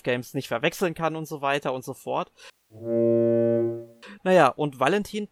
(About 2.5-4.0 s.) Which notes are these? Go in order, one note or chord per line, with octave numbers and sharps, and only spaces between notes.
A2
A#2